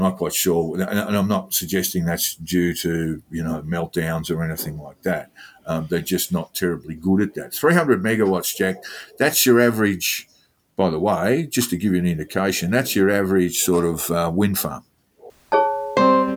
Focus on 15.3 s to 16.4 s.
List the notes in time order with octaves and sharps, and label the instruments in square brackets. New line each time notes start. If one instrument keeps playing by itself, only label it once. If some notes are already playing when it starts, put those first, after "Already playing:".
[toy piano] G#4 C#5 A5
[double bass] G3 C4 [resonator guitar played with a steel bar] C5